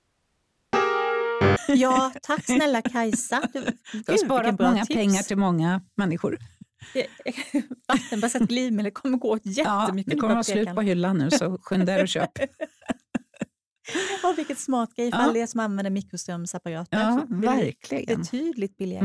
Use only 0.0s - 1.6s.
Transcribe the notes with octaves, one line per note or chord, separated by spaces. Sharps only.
A#3 G4 G#4 A#4 E6
C#2 G2 A#2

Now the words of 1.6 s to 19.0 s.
Ja, tack snälla Kajsa. Du, Du har sparat många tips. pengar till många människor. Vattenbaserat glidmedel kommer gå åt Ja, jättemycket det kommer vara slut på hyllan nu, så skynda er och köp. Ja, vilket smart grej för Ja. alla er som använder mikroströmsapparater. Ja, verkligen. Betydligt billigare.